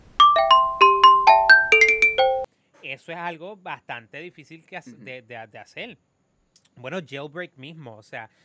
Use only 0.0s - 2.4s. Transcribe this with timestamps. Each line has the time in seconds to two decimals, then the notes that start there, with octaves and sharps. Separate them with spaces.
0.20 D6
0.36 E5 G5
0.51 C6
0.81 G4 C6
1.04 C6
1.27 E5 G5 A5
1.50 G6
1.72 A4 D7
1.81 C7
1.89 D7
2.02 D7
2.18 C5 G5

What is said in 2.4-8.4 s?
eso es algo bastante difícil que de, hacer. Bueno, Jailbreak mismo, o sea,